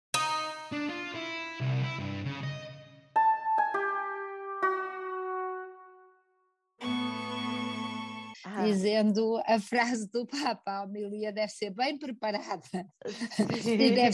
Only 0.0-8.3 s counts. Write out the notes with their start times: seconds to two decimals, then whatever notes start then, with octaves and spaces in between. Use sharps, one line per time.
0.14 D#4
0.72 D4
0.89 F4
1.15 E4
1.60 C2
1.83 E4
1.99 G2
2.25 C#3
2.43 D#5
3.16 A5
3.58 G#5
3.74 G4
4.62 F#4
6.81 A2 B3 A4 C#6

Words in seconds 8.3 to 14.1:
ah. dizendo a frase do Papa: a homilia deve ser bem preparada e deve